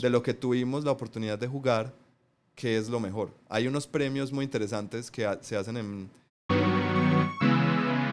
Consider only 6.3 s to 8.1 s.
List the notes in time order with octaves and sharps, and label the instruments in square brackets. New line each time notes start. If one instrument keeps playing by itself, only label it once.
[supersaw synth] G2 D#3 F#3 B3 C#6
C#6
C#3 E3 G#3 B3 E6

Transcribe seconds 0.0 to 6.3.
de lo que tuvimos la oportunidad de jugar, que es lo mejor. Hay unos premios muy interesantes que ha- se hacen en,